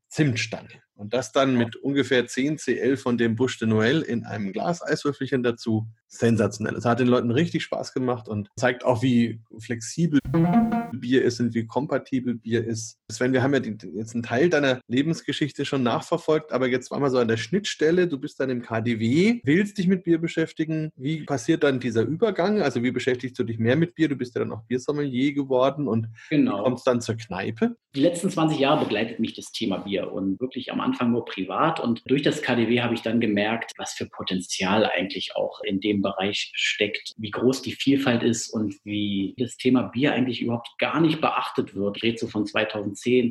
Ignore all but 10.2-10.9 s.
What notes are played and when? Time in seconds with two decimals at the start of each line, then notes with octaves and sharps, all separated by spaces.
10.25 C3
10.34 E3
10.44 F3
10.53 A#3
10.62 G3
10.72 A#3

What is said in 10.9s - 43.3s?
Bier ist und wie kompatibel Bier ist. Sven, wir haben ja die, jetzt einen Teil deiner Lebensgeschichte schon nachverfolgt, aber jetzt waren wir so an der Schnittstelle. Du bist dann im KDW, willst dich mit Bier beschäftigen. Wie passiert dann dieser Übergang? Also wie beschäftigst du dich mehr mit Bier? Du bist ja dann auch Biersommelier geworden und genau. kommst dann zur Kneipe. Die letzten 20 Jahre begleitet mich das Thema Bier und wirklich am Anfang nur privat und durch das KDW habe ich dann gemerkt, was für Potenzial eigentlich auch in dem Bereich steckt, wie groß die Vielfalt ist und wie das Thema Bier eigentlich überhaupt gar nicht beachtet wird. Ich rede so von 2010,